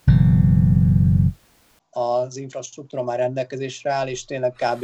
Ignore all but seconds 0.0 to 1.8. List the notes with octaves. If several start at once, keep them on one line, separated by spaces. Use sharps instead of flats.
F#1 B2 E3